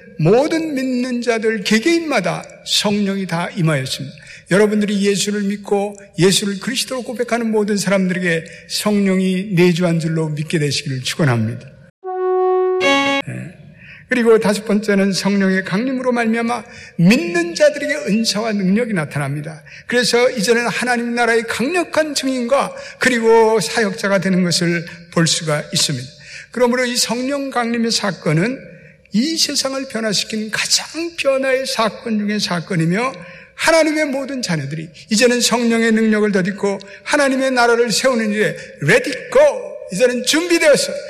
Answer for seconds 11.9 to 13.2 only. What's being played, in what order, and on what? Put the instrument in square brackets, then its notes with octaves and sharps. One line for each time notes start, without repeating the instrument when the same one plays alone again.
[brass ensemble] F#4
[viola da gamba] C#4 C#5